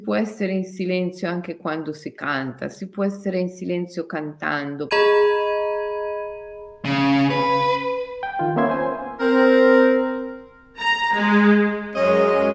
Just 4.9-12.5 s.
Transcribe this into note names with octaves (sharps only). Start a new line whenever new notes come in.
G#4 D#5 A#5 B5 G#6 D#7
C#3
B4
G5
D#3 F4
A#3 B3 C#4 E5 C6 G#6
C5 G#5
C4 A#4
A#5
G#3
F#2 G#3 C#4 D#5